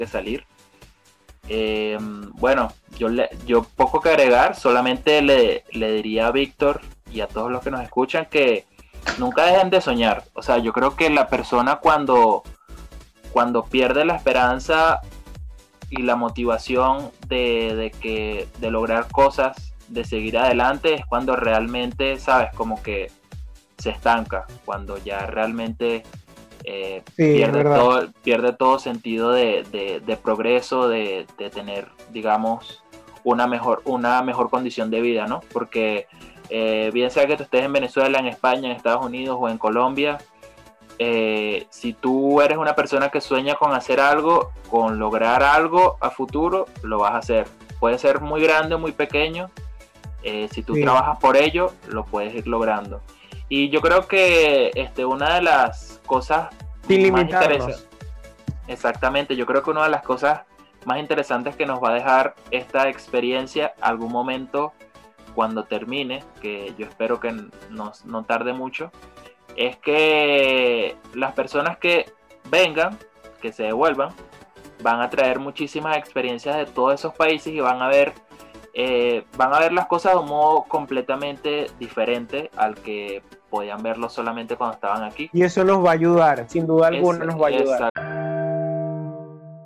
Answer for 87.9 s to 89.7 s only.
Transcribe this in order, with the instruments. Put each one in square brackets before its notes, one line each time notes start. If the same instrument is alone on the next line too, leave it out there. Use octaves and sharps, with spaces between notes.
[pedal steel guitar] D#3 G4 E5 G6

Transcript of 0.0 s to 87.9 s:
que salir. Eh, bueno, yo, le, yo poco que agregar, solamente le, le diría a Víctor y a todos los que nos escuchan que nunca dejen de soñar. O sea, yo creo que la persona cuando, cuando pierde la esperanza y la motivación de, de, que, de lograr cosas, de seguir adelante, es cuando realmente, sabes, como que se estanca, cuando ya realmente eh, sí, pierde, todo, pierde todo sentido de, de, de progreso, de, tener, digamos, una mejor, una mejor condición de vida, ¿no? Porque eh, bien sea que tú estés en Venezuela, en España, en Estados Unidos o en Colombia, eh, si tú eres una persona que sueña con hacer algo, con lograr algo a futuro, lo vas a hacer. Puede ser muy grande o muy pequeño. Eh, si tú sí. trabajas por ello, lo puedes ir logrando. Y yo creo que este, una de las cosas Sin más interesantes. Exactamente, yo creo que una de las cosas más interesantes que nos va a dejar esta experiencia algún momento cuando termine, que yo espero que no, no tarde mucho, es que las personas que vengan, que se devuelvan, van a traer muchísimas experiencias de todos esos países y van a ver, eh, van a ver las cosas de un modo completamente diferente al que podían verlo solamente cuando estaban aquí. Y eso nos va a ayudar, sin duda alguna es, nos va a ayudar.